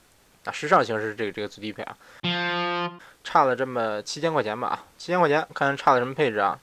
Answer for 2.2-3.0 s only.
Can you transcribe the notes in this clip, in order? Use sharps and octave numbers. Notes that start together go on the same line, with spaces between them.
F3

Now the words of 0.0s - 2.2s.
啊，时尚型是这个这个最低配啊，